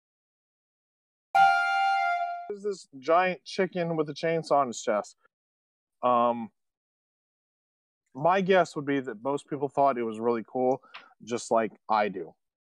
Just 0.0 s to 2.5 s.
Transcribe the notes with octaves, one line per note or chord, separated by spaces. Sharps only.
F5 G5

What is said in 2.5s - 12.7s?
is this giant chicken with a chainsaw on his chest?" Um, my guess would be that most people thought it was really cool, just like I do,